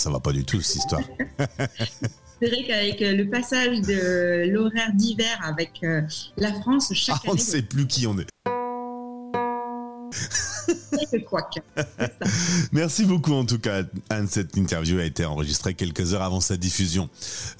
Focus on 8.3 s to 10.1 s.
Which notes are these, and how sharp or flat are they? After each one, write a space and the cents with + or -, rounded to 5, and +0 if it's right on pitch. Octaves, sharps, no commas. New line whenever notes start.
B3 -20
B3 -45